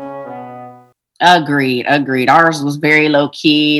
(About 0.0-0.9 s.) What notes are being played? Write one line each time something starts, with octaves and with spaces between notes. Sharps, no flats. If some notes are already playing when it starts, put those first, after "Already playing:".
Already playing: C#3 C#4
B2 B3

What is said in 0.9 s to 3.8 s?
Agreed, agreed. Ours was very low key.